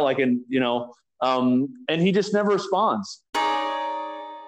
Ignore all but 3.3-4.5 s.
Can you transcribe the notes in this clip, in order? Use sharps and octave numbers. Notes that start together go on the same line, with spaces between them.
D#4 G#4 C#5 D5